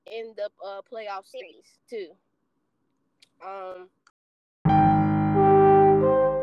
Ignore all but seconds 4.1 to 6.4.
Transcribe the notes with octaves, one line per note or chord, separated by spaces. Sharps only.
G#1 G5
G4
C5